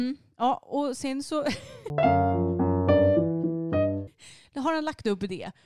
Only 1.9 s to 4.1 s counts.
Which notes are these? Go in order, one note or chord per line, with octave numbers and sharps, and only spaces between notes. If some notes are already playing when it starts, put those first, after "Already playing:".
Already playing: D3
E5
F#2 F5
F3
F#2
G2 D5
E3
E3
G2 D#5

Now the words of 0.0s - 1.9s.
Mm. Ja, och sen så